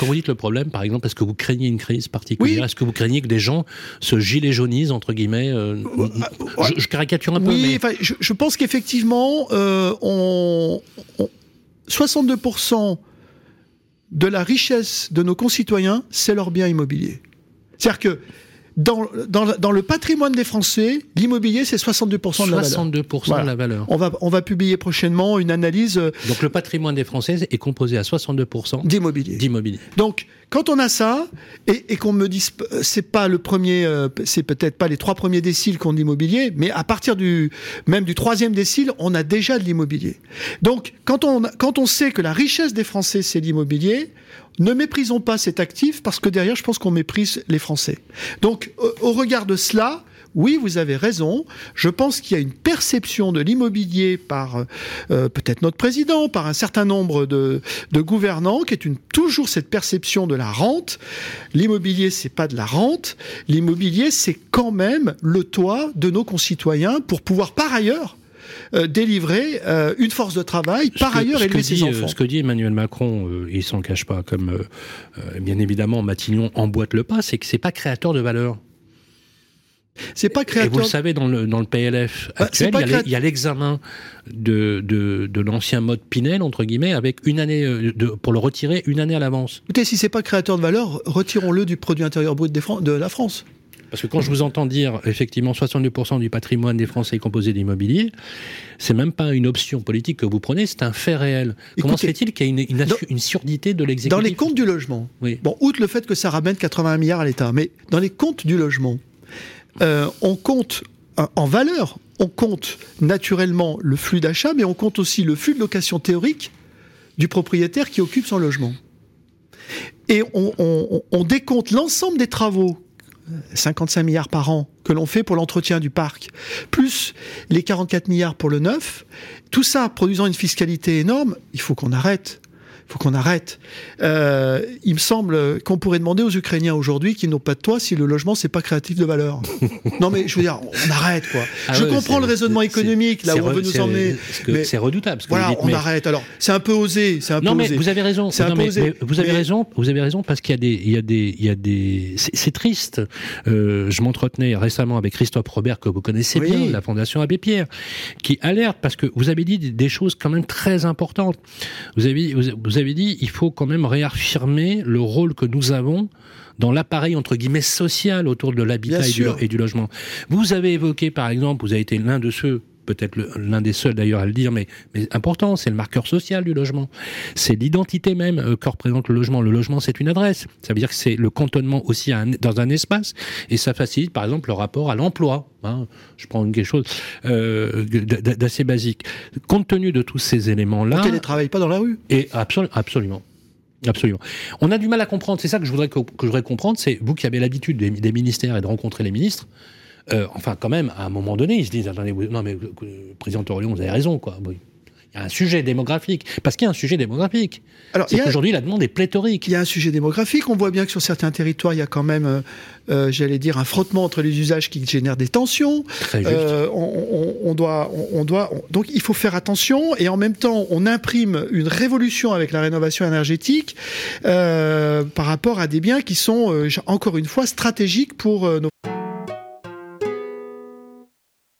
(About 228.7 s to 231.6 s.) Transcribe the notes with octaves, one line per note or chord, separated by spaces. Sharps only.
E3 F#3 A3
F#4 D#5
F3
B3 G#4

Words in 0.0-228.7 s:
Quand vous dites le problème, par exemple, est-ce que vous craignez une crise particulière Est-ce que vous craignez que des gens se gilet jaunisent, entre guillemets euh, je, caricature un peu. Oui, mais... je, pense qu'effectivement, on, 62% de la richesse de nos concitoyens, c'est leur bien immobilier. C'est-à-dire que dans, dans, dans, le patrimoine des Français, l'immobilier, c'est 62% de la valeur. 62% de la valeur. On va, on va publier prochainement une analyse. Euh, Donc le patrimoine des Français est composé à 62% d'immobilier. D'immobilier. Donc quand on a ça et, qu'on me dise, euh, c'est pas le premier, euh, c'est peut-être pas les trois premiers déciles qu'on d'immobilier, mais à partir du même du troisième décile, on a déjà de l'immobilier. Donc quand on quand on sait que la richesse des Français c'est l'immobilier, ne méprisons pas cet actif parce que derrière, je pense qu'on méprise les Français. Donc, au regard de cela, oui, vous avez raison. Je pense qu'il y a une perception de l'immobilier par euh, peut-être notre président, par un certain nombre de, gouvernants, qui est une, toujours cette perception de la rente. L'immobilier, c'est pas de la rente. L'immobilier, c'est quand même le toit de nos concitoyens pour pouvoir par ailleurs euh, délivrer euh, une force de travail, par ailleurs élever ses enfants. ce que dit Emmanuel Macron, il il s'en cache pas, comme bien évidemment Matignon emboîte le pas, c'est que c'est pas créateur de valeur. C'est pas créateur. Et vous le savez, dans le, dans le PLF bah, actuel, il y a l'examen de, de, de l'ancien mode Pinel, entre guillemets, avec une année, euh, de, pour le retirer une année à l'avance. Écoutez, si c'est pas créateur de valeur, retirons-le du produit intérieur brut de la France. Parce que quand je vous entends dire, effectivement, 62% du patrimoine des Français est composé d'immobilier, c'est même pas une option politique que vous prenez, c'est un fait réel. Comment se fait-il qu'il y ait une, une, surdité de l'exécutif Dans les comptes du logement, oui. bon, outre le fait que ça ramène 80 milliards à l'État, mais dans les comptes du logement, euh, on compte euh, en valeur, on compte naturellement le flux d'achat, mais on compte aussi le flux de location théorique du propriétaire qui occupe son logement. Et on, décompte l'ensemble des travaux 55 euh, milliards par an que l'on fait pour l'entretien du parc, plus les 44 milliards pour le neuf, tout ça produisant une fiscalité énorme, il faut qu'on arrête. Faut qu'on arrête. Euh, il me semble qu'on pourrait demander aux Ukrainiens aujourd'hui qui n'ont pas de toit si le logement c'est pas créatif de valeur. non mais je veux dire, on arrête quoi. Ah je ouais, comprends le raisonnement économique là où on veut nous emmener. C'est redoutable. ce que voilà, vous dites, on mais- arrête. Alors c'est un peu osé, c'est un Non peu mais osé. vous avez raison. C'est un Non, peu mais- osé. mais vous avez raison. Vous avez raison parce qu'il y a des, il y a des, il y a des. C'est triste. Euh, je m'entretenais récemment avec Christophe Robert que vous connaissez Oui. bien, de la Fondation Abbé Pierre, qui alerte parce que vous avez dit des- des choses quand même très importantes. Vous avez, vous vous avez dit, il faut quand même réaffirmer le rôle que nous avons dans l'appareil entre guillemets social autour de l'habitat et et du logement. Vous avez évoqué par exemple, vous avez été l'un de ceux peut-être l'un des seuls d'ailleurs à le dire, mais, mais important, c'est le marqueur social du logement. C'est l'identité même euh, que représente le logement. Le logement, c'est une adresse. Ça veut dire que c'est le cantonnement aussi à un- dans un espace, et ça facilite par exemple le rapport à l'emploi. hein. Je prends quelque chose euh, d'assez basique. Compte tenu de tous ces éléments-là, On télétravaille pas dans la rue. et absol- absolument. Absolument. On a du mal à comprendre. C'est ça que je voudrais que, que je voudrais comprendre. C'est vous qui avez l'habitude des, des ministères et de rencontrer les ministres. Euh, enfin, quand même, à un moment donné, ils se disent attendez, non mais euh, président Orion, vous avez raison, quoi. Oui. Il y a un sujet démographique. Parce qu'il y a un sujet démographique. Alors il C'est y a- qu'aujourd'hui, la demande est pléthorique. Il y a un sujet démographique. On voit bien que sur certains territoires, il y a quand même, euh, euh, j'allais dire, un frottement entre les usages qui génèrent des tensions. Très. Euh, on, on- on doit, on, on doit, on- donc il faut faire attention et en même temps, on imprime une révolution avec la rénovation énergétique euh, par rapport à des biens qui sont euh, encore une fois stratégiques pour nos